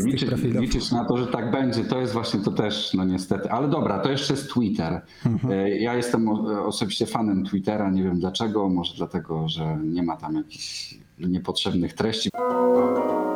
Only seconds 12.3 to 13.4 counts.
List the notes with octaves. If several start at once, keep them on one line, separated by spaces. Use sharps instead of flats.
B3 F5
B2 F#3 B5
G#2 C4 C6 C#6
D#4 A#4 C#5 D5
F#3 G#3 F#4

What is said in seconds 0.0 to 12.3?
Liczyć, liczyć na to, że tak będzie. To jest właśnie to też, no niestety. Ale dobra, to jeszcze jest Twitter. Mhm. E, ja jestem osobiście fanem Twittera, nie wiem dlaczego, może dlatego, że nie ma tam jakichś niepotrzebnych treści,